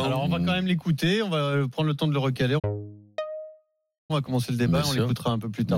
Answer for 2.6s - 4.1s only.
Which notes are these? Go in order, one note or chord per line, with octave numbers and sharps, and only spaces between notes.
G#2
D#5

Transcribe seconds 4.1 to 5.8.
va commencer le débat, Bien on l'écoutera un peu plus tard.